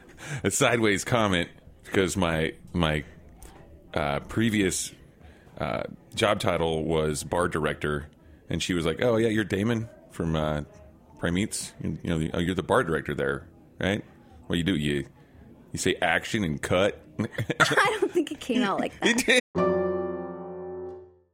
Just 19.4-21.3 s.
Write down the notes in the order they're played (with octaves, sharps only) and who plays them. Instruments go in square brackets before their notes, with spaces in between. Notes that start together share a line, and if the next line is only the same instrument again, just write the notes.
[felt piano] F2 F#3 F4 D5 D6